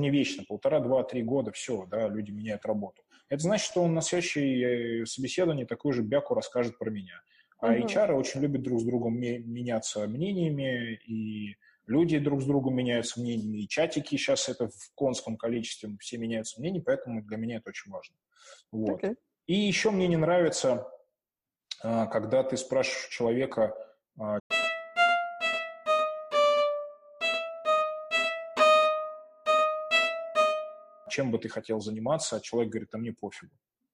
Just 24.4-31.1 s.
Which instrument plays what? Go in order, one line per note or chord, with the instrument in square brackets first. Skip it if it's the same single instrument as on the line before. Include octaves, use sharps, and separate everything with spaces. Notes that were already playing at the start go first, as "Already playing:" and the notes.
[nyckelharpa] E5
F5
E5
D#5
D5
E5
D#5
E5
D#5
D#5
E5
D#5